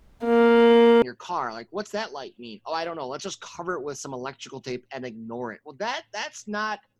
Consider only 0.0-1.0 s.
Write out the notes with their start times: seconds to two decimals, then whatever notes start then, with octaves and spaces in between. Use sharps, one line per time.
0.25 A#3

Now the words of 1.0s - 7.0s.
your car. Like, what's that light mean? Oh, I don't know. Let's just cover it with some electrical tape and ignore it. Well, that that's not